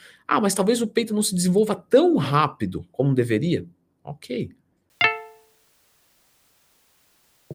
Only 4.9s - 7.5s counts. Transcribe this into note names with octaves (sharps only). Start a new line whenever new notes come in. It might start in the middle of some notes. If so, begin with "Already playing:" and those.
A4 F5